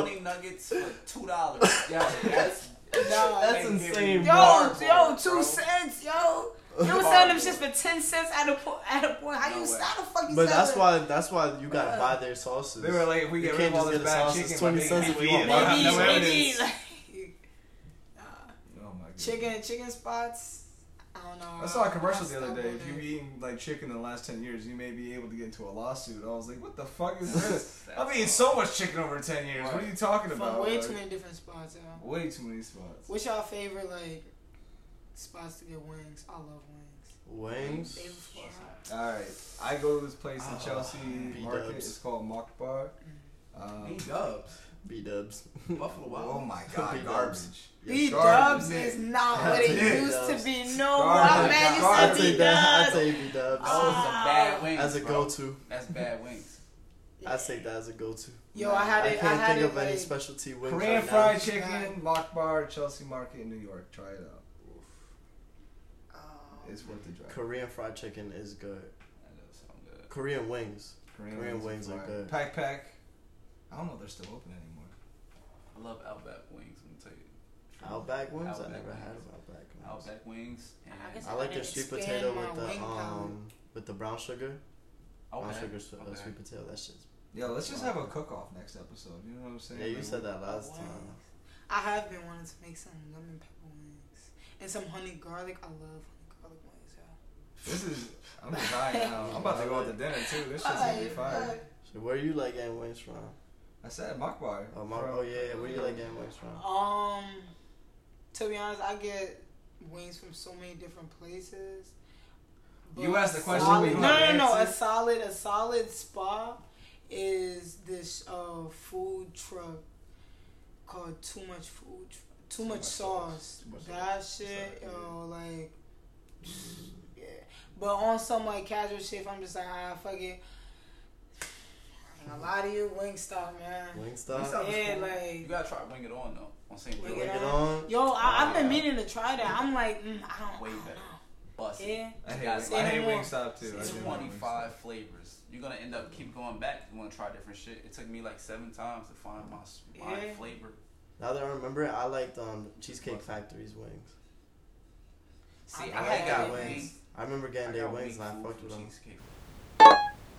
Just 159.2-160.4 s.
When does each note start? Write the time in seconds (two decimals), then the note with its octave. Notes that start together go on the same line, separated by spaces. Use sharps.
159.80 A4
159.85 C#5
159.91 G#5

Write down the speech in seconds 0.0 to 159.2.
Twenty nuggets for two dollars. Yeah, that's Nah, That's insane, you- Yo, bro. yo, two bro. cents, yo. You was selling them shit for ten cents at a point. At a point, how No you way. how the fuck you But that's it? why that's why you gotta buy their sauces. They were like, if we You get rid can't of all just this bad chicken, 20 cents if we you eat want have maybe, no maybe like, nah, Oh my god. chicken, chicken spots. I don't know. I saw a commercial the other day. If you've eaten like chicken in the last ten years, you may be able to get into a lawsuit. I was like, what the fuck is this? I've eaten so much chicken over ten years. What are you talking from about? way Like, too many different spots. Yo. Way too many spots. What's y'all favorite like spots to get wings? I love wings. Wings. All right, I go to this place in Oh, Chelsea B-dubs. Market. It's called Mokbar. Um, B Dubs. B Dubs. Buffalo Wild. oh my god, B-dubs. garbage. B Dubs is not what it B-dubs. used to be. No, Garbage. I'm mad you Garbage. said I'd B take that. I'd Dubs. take B Dubs. Those are Ah. bad wings. As a go-to, That's bad wings. I say that as a go-to. Yo, I had it. I, can't had think it of any like, specialty wings. Korean right now. fried chicken, Mokbar, Chelsea Market in New York. Try it out. oh, It's worth the drive. Korean fried chicken is good. That does sound good. Korean wings. Korean wings are fire. good. Pack Pack. I don't know if they're still open anymore. I love Outback wings. Let me tell you. Outback wings. I never wings. had Outback wings. Outback wings. And I guess I like their sweet expand potato my with the wing palette. um with the brown sugar. Brown okay. sugar su- uh, okay. sweet potato. That shit's. Yo, let's just have a cook off next episode. You know what I'm saying? Yeah, you Like, said that last Wings. time. I have been wanting to make some lemon pepper wings and some honey garlic. I love honey garlic wings. Yeah. This is. I'm dying now. I'm about to go out to dinner too. This shit's gonna be fire. So where are you like getting wings from? I said Mock Oh, my, oh yeah, yeah. Where you like getting wings from? Um, to be honest, I get wings from so many different places. You asked the question, solid- No, no, no. A solid, a solid spot is this uh food truck called Too Much Food. Tr- Too, much, sauce. Too much that sauce. shit, Sorry, yo, like, yeah. But on some like casual shit, if I'm just like, ah, fuck it. I ain't gonna lie to you, Wingstop, man. Wingstop. Wingstop. Yeah, You like, gotta try Wing It On though. On St. Wing Louis. Wing It it on. on. yo, I, I've been Yeah. meaning to try that. I'm like, mm, I don't, Way I don't better. know. Bust. Yeah. I hate, Guys, I hate. Wingstop too. I It's 25 flavors. You're gonna end up keep going back. You wanna try different shit. It took me like seven times to find my, my Yeah. flavor. Now that I remember it, I liked um Cheesecake Factory's wings. See, I I, like got their wings. wings. I remember I getting their got wings weak and I fucked from with them. Cheesecake